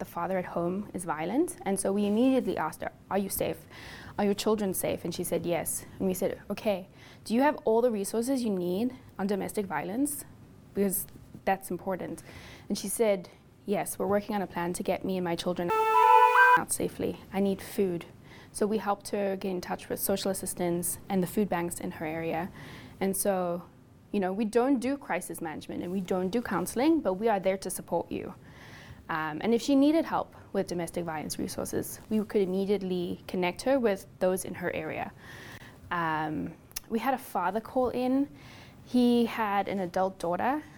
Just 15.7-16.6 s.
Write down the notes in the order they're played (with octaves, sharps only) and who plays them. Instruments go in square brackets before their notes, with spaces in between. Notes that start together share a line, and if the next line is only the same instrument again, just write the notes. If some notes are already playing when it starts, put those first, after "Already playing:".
Already playing: [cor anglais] A4
[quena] B5
[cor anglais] B4 [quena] A5
[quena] B5
G6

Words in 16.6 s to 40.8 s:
out safely. I need food. So we helped her get in touch with social assistance and the food banks in her area. And so, you know, we don't do crisis management and we don't do counseling, but we are there to support you. Um, and if she needed help with domestic violence resources, we could immediately connect her with those in her area. Um, we had a father call in. He had an adult daughter,